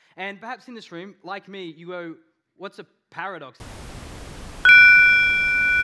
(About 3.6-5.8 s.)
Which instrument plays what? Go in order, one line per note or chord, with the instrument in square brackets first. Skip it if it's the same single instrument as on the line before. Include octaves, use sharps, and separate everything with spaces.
[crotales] F#6 D7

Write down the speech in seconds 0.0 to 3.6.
And perhaps in this room, like me, you go, What's a paradox?